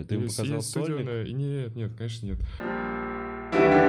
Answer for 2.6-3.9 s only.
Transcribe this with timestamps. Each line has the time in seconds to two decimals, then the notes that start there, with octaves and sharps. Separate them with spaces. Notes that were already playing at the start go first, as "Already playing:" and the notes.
Already playing: A#1 A#2 F3 G3
3.52 D#2 D3 E3 G3 E4
3.71 D3 D4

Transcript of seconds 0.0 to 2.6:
Ты ему показал есть студийная... Нет, нет, конечно, нет.